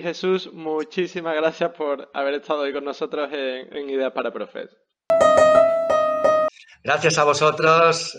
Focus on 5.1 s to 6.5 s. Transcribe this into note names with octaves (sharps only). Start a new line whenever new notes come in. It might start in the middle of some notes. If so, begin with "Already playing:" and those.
Already playing: E5
D#5
D#5
E5
D#5
D#5